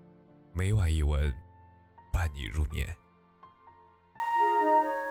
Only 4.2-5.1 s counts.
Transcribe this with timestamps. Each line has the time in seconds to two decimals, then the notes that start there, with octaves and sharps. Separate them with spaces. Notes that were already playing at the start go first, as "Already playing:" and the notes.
Already playing: A#5
4.35 F4 G#4
4.58 D#4
4.82 C#5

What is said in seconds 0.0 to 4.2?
每晚一文伴你入眠。